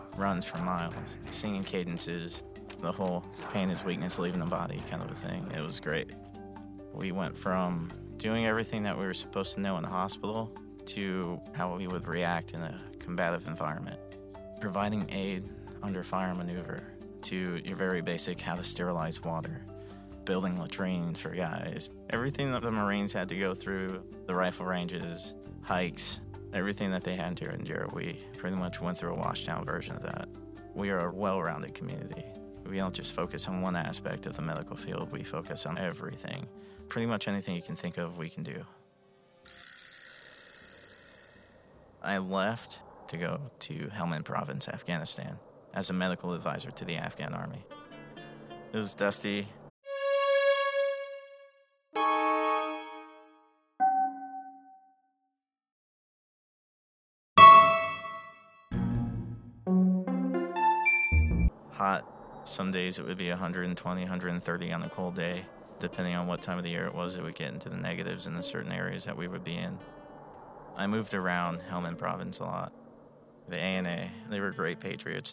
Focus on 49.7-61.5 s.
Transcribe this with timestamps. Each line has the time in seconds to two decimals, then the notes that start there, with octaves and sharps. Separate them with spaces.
49.82 C#5
51.96 D#4 A4 G#5 C#6
53.80 C#4
57.38 E5 C#6
58.71 F#2 A#2
58.91 B3 C#4
59.06 A2
59.67 F#3
60.07 C4
60.34 F4
60.56 A5
60.86 D7
61.12 D#2
61.31 A#1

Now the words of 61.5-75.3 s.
hot. Some days it would be 120, 130 on a cold day. Depending on what time of the year it was, it would get into the negatives in the certain areas that we would be in. I moved around Helmand Province a lot. The ANA, they were great patriots